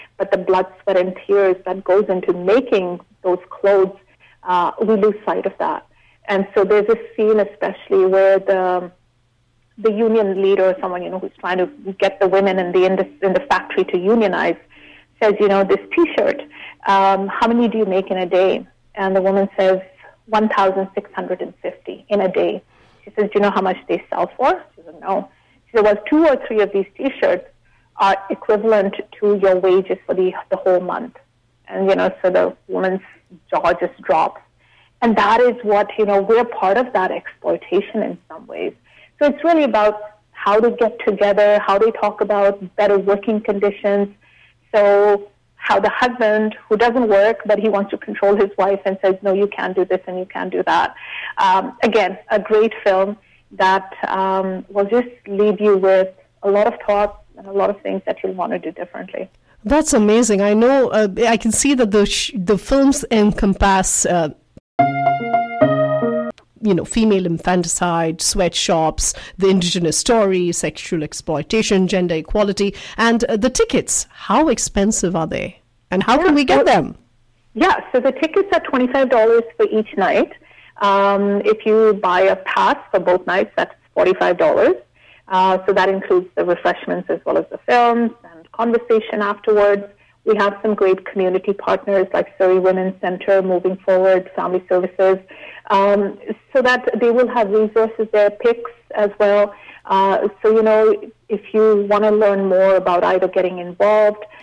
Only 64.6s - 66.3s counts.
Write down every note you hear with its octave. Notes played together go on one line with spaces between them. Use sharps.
C#3 F5
F5
A#3
F5
C#3 D#5
A#3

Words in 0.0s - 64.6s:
but the blood, sweat, and tears that goes into making those clothes, uh, we lose sight of that. And so there's a scene, especially where the the union leader, someone you know who's trying to get the women in the in the, in the factory to unionize, says, you know, this T-shirt, um, how many do you make in a day? And the woman says, 1,650 in a day. She says, do you know how much they sell for? She said, no. She said, well, two or three of these T-shirts are equivalent to your wages for the, the whole month. And, you know, so the woman's jaw just drops. And that is what, you know, we're part of that exploitation in some ways. So it's really about how to get together, how they talk about better working conditions. So how the husband who doesn't work but he wants to control his wife and says no you can't do this and you can't do that. Um, again a great film that um, will just leave you with a lot of thoughts and a lot of things that you'll want to do differently. That's amazing. I know uh, i can see that the sh- the films encompass uh,